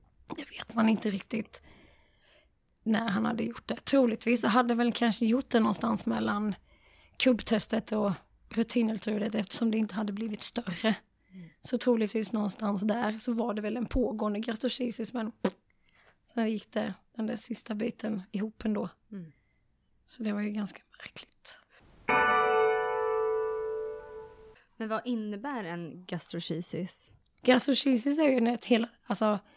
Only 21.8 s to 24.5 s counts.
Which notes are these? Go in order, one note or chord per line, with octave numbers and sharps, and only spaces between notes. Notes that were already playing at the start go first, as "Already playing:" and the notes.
A4 B4 D5 F#5